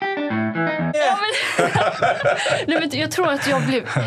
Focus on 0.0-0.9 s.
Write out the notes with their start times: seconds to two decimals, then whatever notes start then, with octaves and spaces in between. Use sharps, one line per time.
0.02 G4
0.17 D4
0.30 A2
0.55 E3
0.67 D#4
0.79 E2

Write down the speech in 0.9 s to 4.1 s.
Ja, men... Nej, men jag tror att jag blev